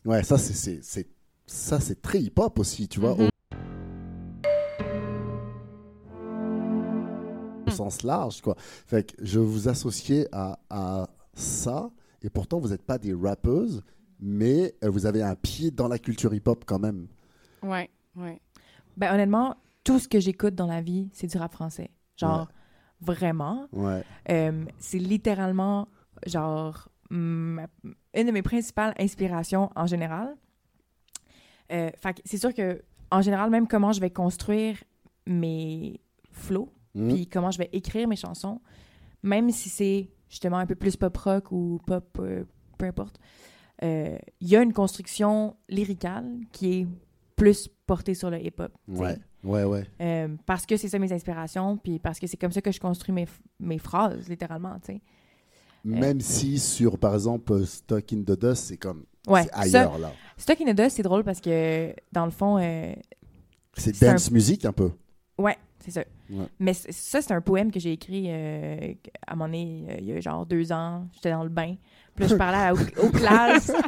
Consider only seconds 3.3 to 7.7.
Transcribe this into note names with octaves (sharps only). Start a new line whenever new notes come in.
F1
D5
D#1 G#3
F2 A3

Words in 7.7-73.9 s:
au sens large, quoi. Fait que je vous associais à, à ça, et pourtant, vous n'êtes pas des rappeuses, mais euh, vous avez un pied dans la culture hip-hop quand même. Ouais, ouais. Ben, honnêtement, tout ce que j'écoute dans la vie, c'est du rap français. Genre, vraiment. Ouais. Euh, c'est littéralement, genre, ma- une de mes principales inspirations en général. Euh, fait que c'est sûr que, en général, même comment je vais construire mes flows, Mhm. puis comment je vais écrire mes chansons, même si c'est justement un peu plus pop rock ou pop, euh, peu importe, euh, il y a une construction lyricale qui est plus portée sur le hip-hop. Ouais, ouais, ouais. Euh, parce que c'est ça mes inspirations, puis parce que c'est comme ça que je construis mes, mes phrases, littéralement, tu sais. Même si sur, par exemple, Stuck in the Dust, c'est comme Ouais, ça, ailleurs, là. Stuck in the Dust, c'est drôle parce que, dans le fond, C'est un- dance music un peu. Ouais, c'est ça. Ouais. Mais ça, c'est un poème que j'ai écrit euh, à moment donné, euh, il y a genre deux ans, j'étais dans le bain. Puis là, je parlais à- aux, aux classes.